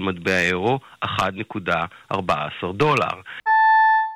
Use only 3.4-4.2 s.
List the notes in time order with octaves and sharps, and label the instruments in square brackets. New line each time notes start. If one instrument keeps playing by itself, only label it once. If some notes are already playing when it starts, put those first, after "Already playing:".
[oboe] A5